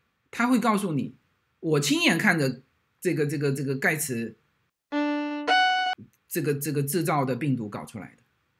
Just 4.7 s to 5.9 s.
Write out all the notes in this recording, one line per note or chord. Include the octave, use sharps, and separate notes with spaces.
D4
F#5